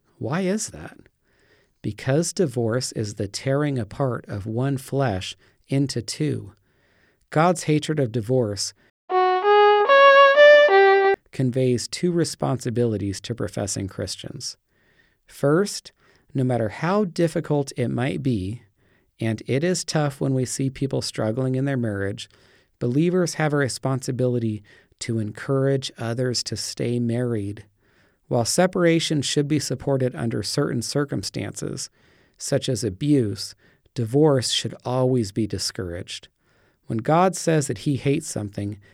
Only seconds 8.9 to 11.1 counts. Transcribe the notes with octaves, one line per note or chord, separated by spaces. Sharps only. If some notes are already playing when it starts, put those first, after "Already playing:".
F#4
G#4
C#5
D5
G4